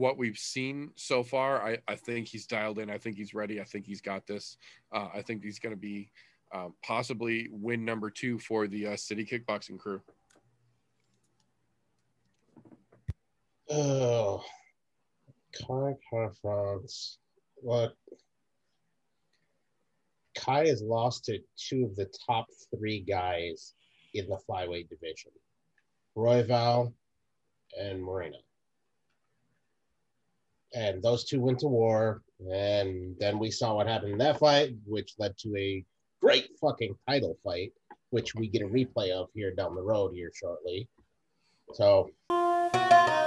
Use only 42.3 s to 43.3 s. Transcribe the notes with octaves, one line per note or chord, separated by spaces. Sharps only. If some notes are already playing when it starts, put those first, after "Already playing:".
Already playing: F4
F#4
F4
D#4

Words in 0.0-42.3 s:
what we've seen so far, I, I think he's dialed in. I think he's ready. I think he's got this. Uh, I think he's going to be um, possibly win number two for the uh, city kickboxing crew. Oh, Kai Kai France. Look, Kai has lost to two of the top three guys in the flyweight division Royval and Moreno. And those two went to war. And then we saw what happened in that fight, which led to a great fucking title fight, which we get a replay of here down the road here shortly. So